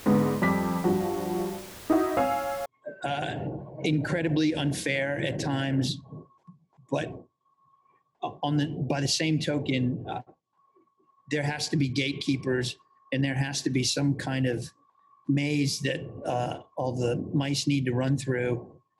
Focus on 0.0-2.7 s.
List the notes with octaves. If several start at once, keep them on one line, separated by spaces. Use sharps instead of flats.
G#2 D3 B3
F2 G3 D6 B6
G2 F3 F#4
D#4 E4 F#4
C#5 F5 G#5 E6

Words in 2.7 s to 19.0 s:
uh, incredibly unfair at times, but on the by the same token, uh, there has to be gatekeepers, and there has to be some kind of maze that uh, all the mice need to run through